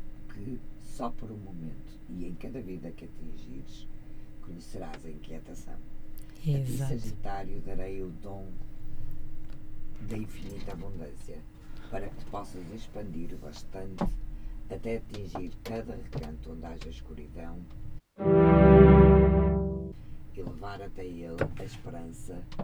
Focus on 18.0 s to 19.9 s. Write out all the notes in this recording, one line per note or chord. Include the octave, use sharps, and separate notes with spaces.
C#2 F#2 E3 G3